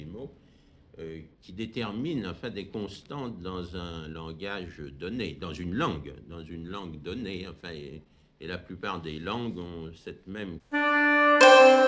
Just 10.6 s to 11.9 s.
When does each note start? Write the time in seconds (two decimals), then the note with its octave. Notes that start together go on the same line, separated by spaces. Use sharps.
10.73 D4 D5
11.41 C5 G5
11.60 C4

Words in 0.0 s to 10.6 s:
mots euh, qui déterminent enfin, des constantes dans un langage donné, dans une langue, dans une langue donnée. Enfin, et la plupart des langues ont cette même